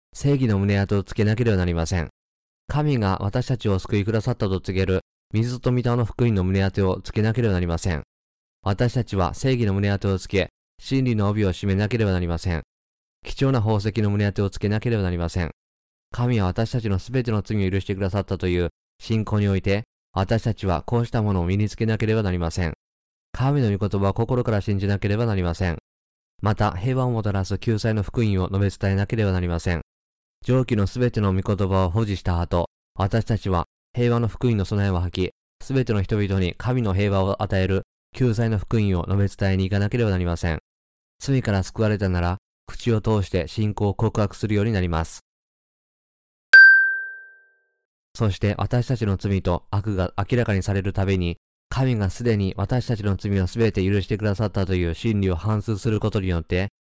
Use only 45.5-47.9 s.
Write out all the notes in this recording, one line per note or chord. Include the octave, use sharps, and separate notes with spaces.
G6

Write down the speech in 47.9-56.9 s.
そして私たちの罪と悪が明らかにされるたびに、神がすでに私たちの罪をすべて許してくださったという真理を反数することによって、